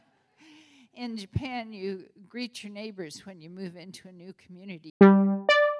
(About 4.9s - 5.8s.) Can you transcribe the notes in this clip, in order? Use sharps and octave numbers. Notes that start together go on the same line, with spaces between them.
G3
D5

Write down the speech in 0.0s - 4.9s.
in Japan, you greet your neighbors when you move into a new community.